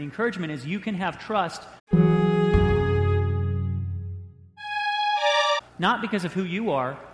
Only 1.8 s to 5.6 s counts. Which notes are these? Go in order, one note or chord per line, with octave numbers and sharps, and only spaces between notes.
E3 F#3 G#4
F#2 C3
G#5
D5 A#5 D6